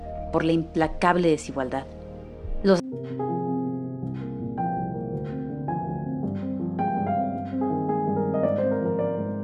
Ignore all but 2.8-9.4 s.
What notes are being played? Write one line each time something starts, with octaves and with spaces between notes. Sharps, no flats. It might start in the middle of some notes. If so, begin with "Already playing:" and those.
Already playing: C4
C3 A#4
C3
G#4
F3
C4
C3
C3
C2
A#3
A#2
F3 G5
C2
A#3
D2
C4
D3
F3 G#5
D2
C4
G2
C4
F3
G#3 G5
G2
F5
C4
G2
C4
G#4
D#3
G#3 G#4
G2
A#4
C4
D#5
G#2 D5
C4 C5
A#4
F3 A#4
G#3 D5
G#2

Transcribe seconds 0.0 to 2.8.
por la implacable desigualdad. Los